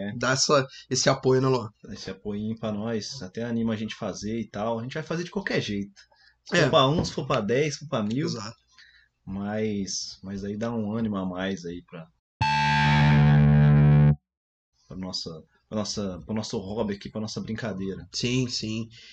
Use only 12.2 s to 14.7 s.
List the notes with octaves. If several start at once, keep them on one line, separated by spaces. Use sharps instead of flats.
D2 A5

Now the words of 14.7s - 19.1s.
pra nossa. Pra nossa, pro nosso hobby aqui, pra nossa brincadeira. Sim, sim.